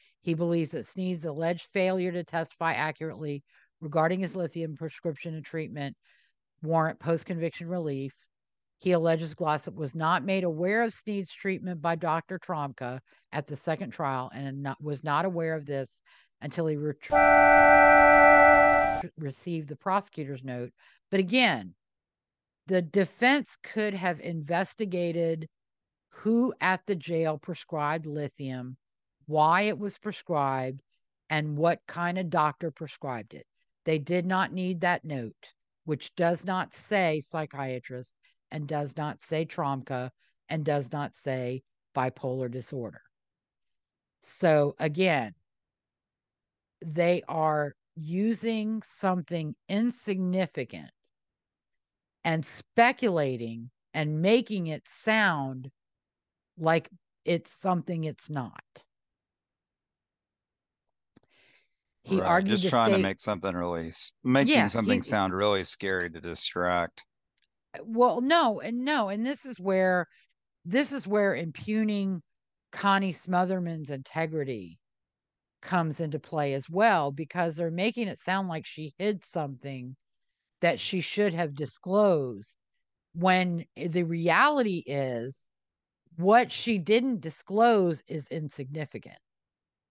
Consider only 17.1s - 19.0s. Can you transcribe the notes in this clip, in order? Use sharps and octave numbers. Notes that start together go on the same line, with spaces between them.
D4 E5 F#5 G5